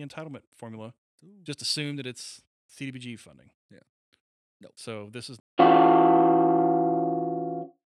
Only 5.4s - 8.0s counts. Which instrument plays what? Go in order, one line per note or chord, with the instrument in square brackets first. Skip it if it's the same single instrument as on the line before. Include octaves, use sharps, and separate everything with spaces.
[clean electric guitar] E3 C#4 F4 F#4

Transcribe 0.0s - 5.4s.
entitlement formula, Ooh. just assume that it's CDBG funding. Yeah. Nope. So this is